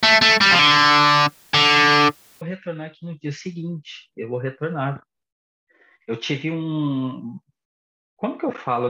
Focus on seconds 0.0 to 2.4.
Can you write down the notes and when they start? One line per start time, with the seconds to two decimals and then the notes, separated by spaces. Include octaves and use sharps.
0.03 A3
0.22 A3
0.41 G3
0.51 F3
0.59 D3
1.54 D3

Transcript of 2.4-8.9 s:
retornar aqui no dia seguinte, eu vou retornar. Eu tive um, como que eu falo,